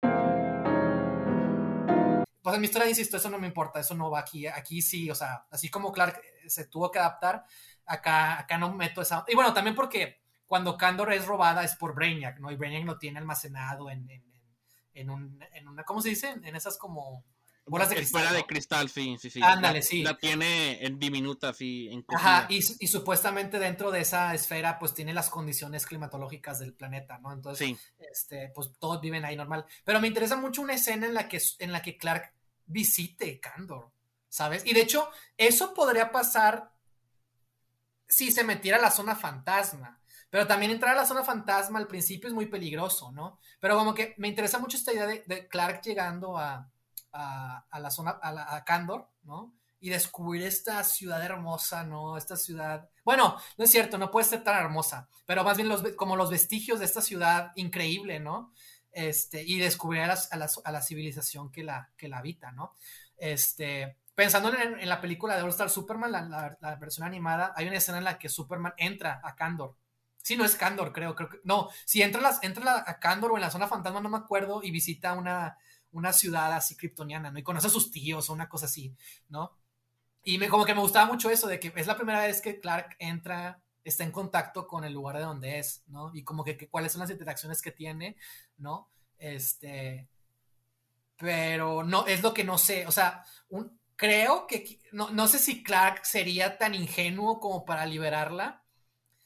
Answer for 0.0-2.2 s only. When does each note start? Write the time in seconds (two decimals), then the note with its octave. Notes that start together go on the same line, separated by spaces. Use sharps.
0.03 F2 C3 E3 G#3 A#3 C4
0.64 F2 C3 E3 G#3 C#4 D#4
1.26 G#2 E3 G3 B3
1.88 G#2 E3 G3 B3 D#4 F4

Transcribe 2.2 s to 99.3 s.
Pues en mi historia, insisto, eso no me importa, eso no va aquí. Aquí sí, o sea, así como Clark eh, se tuvo que adaptar, acá, acá no meto esa. Y bueno, también porque cuando Candor es robada es por Brainiac, ¿no? Y Brainiac lo tiene almacenado en, en, en, un, en una, ¿cómo se dice? En esas como Bolas de cristal. Esfera de cristal, sí, sí, sí. Ándale, sí. La tiene en diminuta, sí. En Ajá, y, y, supuestamente dentro de esa esfera, pues tiene las condiciones climatológicas del planeta, ¿no? Entonces, este, pues todos viven ahí normal. Pero me interesa mucho una escena en la que, en la que Clark visite Kandor, ¿sabes? Y de hecho, eso podría pasar si se metiera a la zona fantasma. Pero también entrar a la zona fantasma al principio es muy peligroso, ¿no? Pero como que me interesa mucho esta idea de Clark llegando a, a, la zona, a, la, ¿no? Y descubrir esta ciudad hermosa, ¿no? Esta ciudad. Bueno, no es cierto, no puede ser tan hermosa, pero más bien los, como los vestigios de esta ciudad increíble, ¿no? Este, y descubrir a, la, civilización que la, que la habita, ¿no? Este, pensando en, la película de All Star Superman, la, versión animada, hay una escena en la que Superman entra a Candor. Sí, no es Candor, creo, creo que. No, si entra, las, entra a Candor o en la zona fantasma, no me acuerdo, y visita una, una ciudad así kryptoniana, ¿no? Y conoce a sus tíos o una cosa así, ¿no? Y me, como que me gustaba mucho eso, de que es la primera vez que Clark entra, está en contacto con el lugar de donde es, ¿no? Y como que, cuáles son las interacciones que tiene, ¿no? Este, pero no, es lo que no sé, o sea, un, creo que, no, no sé si Clark sería tan ingenuo como para liberarla.